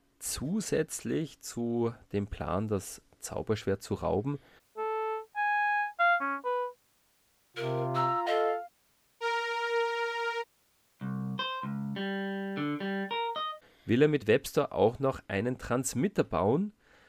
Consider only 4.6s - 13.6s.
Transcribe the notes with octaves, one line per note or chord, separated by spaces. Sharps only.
A4
G#5
F5
C#4
B4
C3 F4 A#4
A#5 E6
A4 D#5 F5
A#4
C2
C5
C#2
G3
D3
G3
A#4
D#5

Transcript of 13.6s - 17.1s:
will er mit Webster auch noch einen Transmitter bauen.